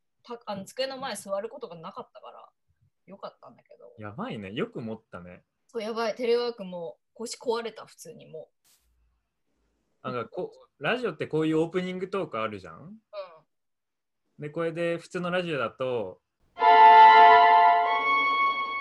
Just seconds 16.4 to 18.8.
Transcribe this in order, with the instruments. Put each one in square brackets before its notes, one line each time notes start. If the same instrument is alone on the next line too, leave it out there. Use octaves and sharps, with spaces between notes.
[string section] A4 F5 B5 C6
C#6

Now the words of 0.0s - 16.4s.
たあの机の前座ることがなかったからよかったんだけどやばいね。よく持ったね。そうやばいテレワークも腰壊れた普通にもなんかこう、ラジオってこういうオープニングトークあるじゃん？うで、これで普通のラジオだと、